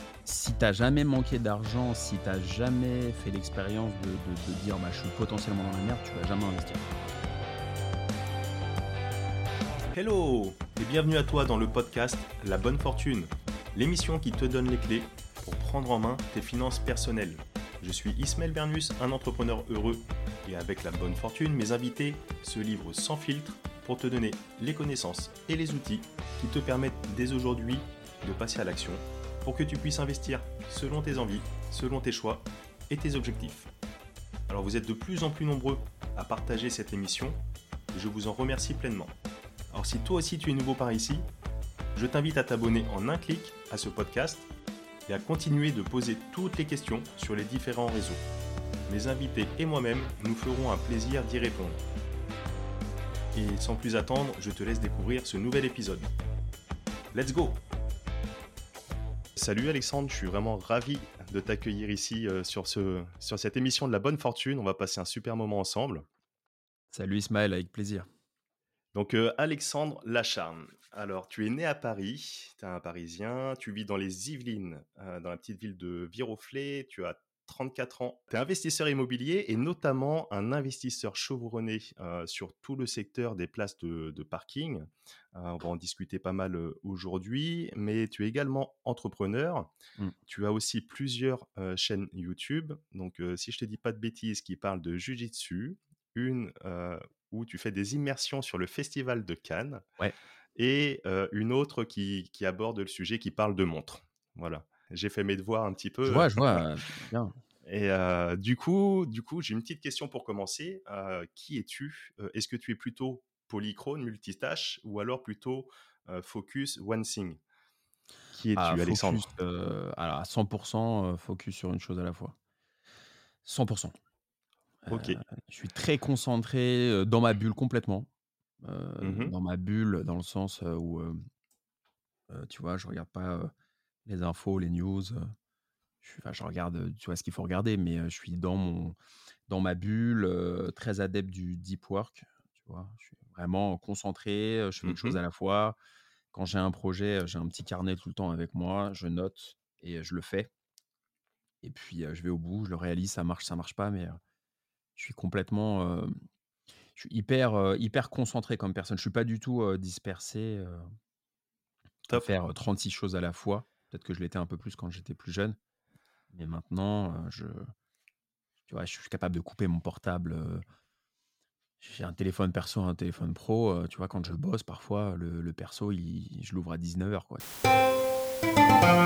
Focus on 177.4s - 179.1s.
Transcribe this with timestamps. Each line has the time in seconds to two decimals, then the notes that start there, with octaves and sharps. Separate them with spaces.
177.65 C4
178.43 E4
178.57 D4
178.69 C4
178.82 F3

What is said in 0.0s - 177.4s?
si t'as jamais manqué d'argent, si t'as jamais fait l'expérience de dire bah, je suis potentiellement dans la merde, tu vas jamais investir. Hello et bienvenue à toi dans le podcast La Bonne Fortune, l'émission qui te donne les clés pour prendre en main tes finances personnelles. Je suis Ismaël Bernus, un entrepreneur heureux et avec la bonne fortune, mes invités se livrent sans filtre pour te donner les connaissances et les outils qui te permettent dès aujourd'hui de passer à l'action pour que tu puisses investir selon tes envies, selon tes choix et tes objectifs. Alors vous êtes de plus en plus nombreux à partager cette émission et je vous en remercie pleinement. Alors si toi aussi tu es nouveau par ici, je t'invite à t'abonner en un clic à ce podcast et à continuer de poser toutes les questions sur les différents réseaux. Mes invités et moi-même nous ferons un plaisir d'y répondre. Et sans plus attendre, je te laisse découvrir ce nouvel épisode. Let's go Salut Alexandre, je suis vraiment ravi de t'accueillir ici euh, sur, ce, sur cette émission de la bonne fortune. On va passer un super moment ensemble. Salut Ismaël, avec plaisir. Donc euh, Alexandre Lacharne. Alors tu es né à Paris, tu es un Parisien, tu vis dans les Yvelines, euh, dans la petite ville de Viroflay, tu as 34 ans. Tu es investisseur immobilier et notamment un investisseur chevronné euh, sur tout le secteur des places de, de parking. On va en discuter pas mal aujourd'hui, mais tu es également entrepreneur. Mm. Tu as aussi plusieurs chaînes YouTube. Donc si je te dis pas de bêtises, qui parlent de Jiu-Jitsu, une euh, où tu fais des immersions sur le festival de Cannes, Ouais. et euh, une autre qui, qui aborde le sujet qui parle de montres. Voilà. J'ai fait mes devoirs un petit peu. Je vois, je vois. euh, bien. Et euh, du coup, du coup, j'ai une petite question pour commencer. Euh, qui es-tu? Est-ce que tu es plutôt polychrone, multitâche, ou alors plutôt focus, one thing? Qui es-tu, Ah, Alexandre? focus, euh, alors à 100% euh, focus sur une chose à la fois. 100%. Euh, Ok. je suis très concentré euh, dans ma bulle complètement. Euh, Mhm. Dans ma bulle, dans le sens euh, où, euh, euh, tu vois, je regarde pas euh, les infos, les news. euh, je, suis- enfin, je regarde, euh, tu vois, ce qu'il faut regarder, mais euh, je suis dans, mon, dans ma bulle, euh, très adepte du deep work. Tu vois, je suis vraiment concentré, euh, je fais une Mhm. chose à la fois. Quand j'ai un projet, euh, j'ai un petit carnet tout le temps avec moi, je note et euh, je le fais. Et puis euh, je vais au bout, je le réalise, ça marche, ça marche pas, mais euh, je suis complètement, euh, je suis hyper, euh, hyper concentré comme personne. Je suis pas du tout euh, dispersé à faire euh, 36 choses à la fois. Peut-être que je l'étais un peu plus quand j'étais plus jeune, mais maintenant, je, tu vois, je suis capable de couper mon portable. j'ai un téléphone perso, un téléphone pro. tu vois, quand je bosse, parfois, le, le perso, il- je l'ouvre à 19h, quoi,